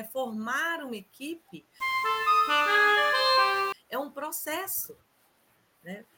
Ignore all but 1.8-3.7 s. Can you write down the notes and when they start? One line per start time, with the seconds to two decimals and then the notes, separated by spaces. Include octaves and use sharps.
1.81 C6
2.05 A4
2.27 D#6
2.49 D4
2.67 G#4
2.97 D5
3.13 C5
3.38 G4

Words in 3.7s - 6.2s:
é um processo. Né?